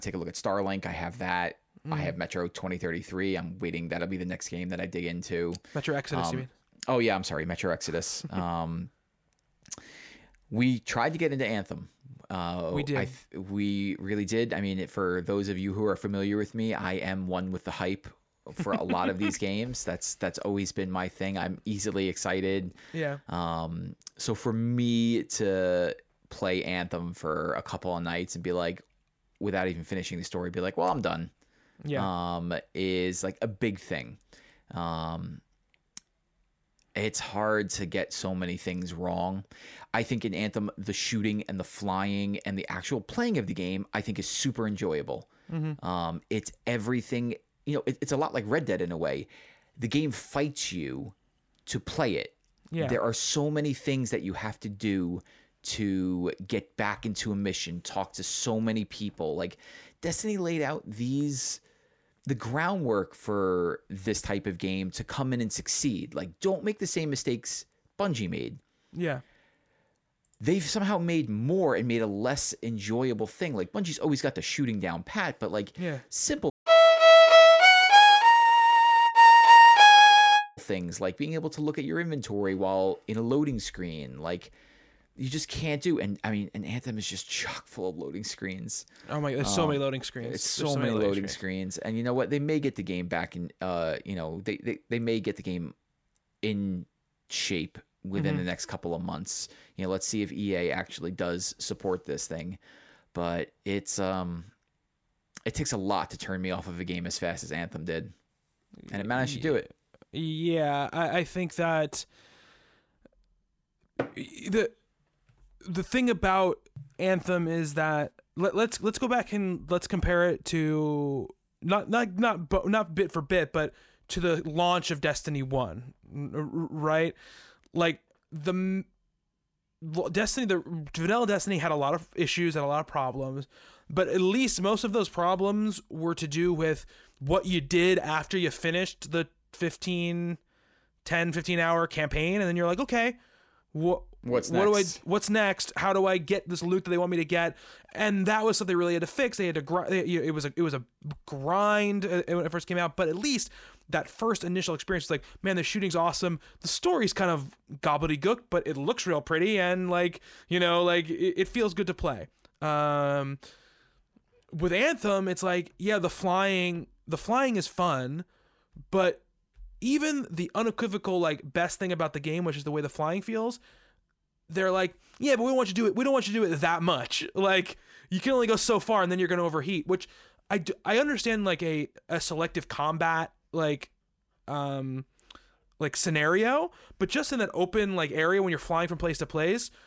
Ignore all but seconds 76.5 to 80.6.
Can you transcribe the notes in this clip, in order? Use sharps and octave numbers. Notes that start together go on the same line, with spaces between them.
E5
E5
E5
F#5
G#5
A#5
A#5
A#5
G#5